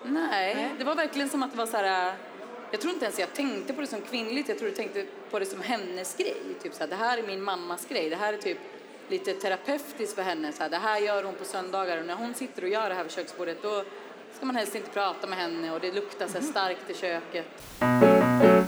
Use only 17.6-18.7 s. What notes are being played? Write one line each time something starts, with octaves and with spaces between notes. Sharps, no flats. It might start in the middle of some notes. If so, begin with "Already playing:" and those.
B2
F#3 A3 C#4
B2
F#3 A3 C#4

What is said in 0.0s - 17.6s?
nej, Nej. det var verkligen som att det var så här. Jag tror inte ens jag tänkte på det som kvinnligt, jag tror jag tänkte på det som hennes grej. Typ så här, det här är min mammas grej, det här är typ lite terapeutiskt för henne. Så här, det här gör hon på söndagar och när hon sitter och gör det här vid köksbordet då ska man helst inte prata med henne och det luktar så här starkt i köket.